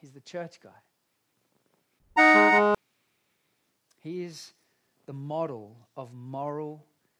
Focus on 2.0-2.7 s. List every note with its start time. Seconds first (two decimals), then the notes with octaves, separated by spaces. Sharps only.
2.17 D#4 F#5 A#5
2.34 G#3
2.52 G#3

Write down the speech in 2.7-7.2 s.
He is the model of moral